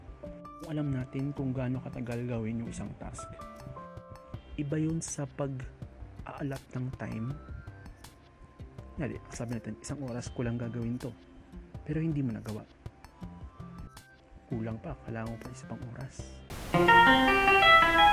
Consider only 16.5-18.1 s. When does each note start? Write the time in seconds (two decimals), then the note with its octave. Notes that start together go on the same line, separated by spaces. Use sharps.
16.74 F3
16.88 A#4
17.07 C4
17.28 G4
17.48 G4
17.62 E5
17.82 E4
17.98 G#5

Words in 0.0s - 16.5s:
kung alam natin kung gaano katagal gawin yung isang task. Iba yun sa pag-aalat ng time. Yari, sabi natin, isang oras ko lang gagawin to. Pero hindi mo nagawa. Kulang pa, kailangan mo pa isa pang oras.